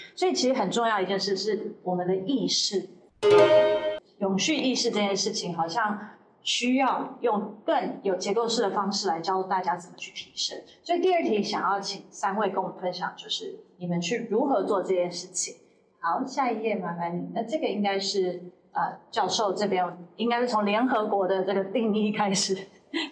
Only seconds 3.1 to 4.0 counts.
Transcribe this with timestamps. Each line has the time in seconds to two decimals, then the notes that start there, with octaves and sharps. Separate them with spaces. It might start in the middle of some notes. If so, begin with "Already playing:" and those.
3.23 G#3
3.31 F3
3.38 D#4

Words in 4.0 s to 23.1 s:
永续意识这件事情好像。需要用更有结构式的方式来教大家怎么去提升。所以第二题想要请三位跟我们分享，就是你们去如何做这件事情。好，下一页麻烦你。那这个应该是呃教授这边应该是从联合国的这个定义开始。